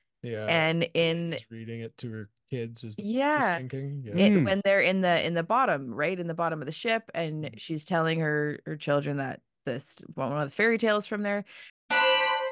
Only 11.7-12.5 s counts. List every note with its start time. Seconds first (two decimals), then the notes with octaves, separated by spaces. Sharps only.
11.90 D4 C5 B5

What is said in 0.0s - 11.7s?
Yeah. And in Just reading it to her kids is yeah, thinking. Yeah. it, Mm. when they're in the in the bottom, right in the bottom of the ship, Mm-hmm. and she's telling her her children that this one of the fairy tales from there.